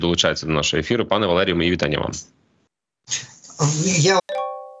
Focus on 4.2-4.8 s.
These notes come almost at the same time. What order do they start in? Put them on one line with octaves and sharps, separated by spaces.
D5 C5 G5 C#6